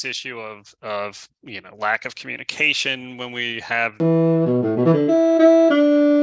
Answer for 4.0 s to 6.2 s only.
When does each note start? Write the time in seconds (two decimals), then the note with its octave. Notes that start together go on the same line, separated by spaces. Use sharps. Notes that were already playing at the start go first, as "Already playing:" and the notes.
Already playing: E3
4.46 B2
4.62 A2
4.77 B2
4.85 E3
4.93 D3
5.08 E4
5.39 E4
5.70 D4